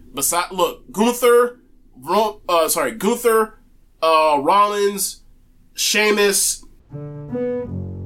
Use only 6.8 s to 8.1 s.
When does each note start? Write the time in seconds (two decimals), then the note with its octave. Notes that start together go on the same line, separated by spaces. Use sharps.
6.92 D3
7.31 B3
7.70 F#1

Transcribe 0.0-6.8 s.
beside look, Gunther, uh, sorry, Gunther, uh, Rollins, Sheamus,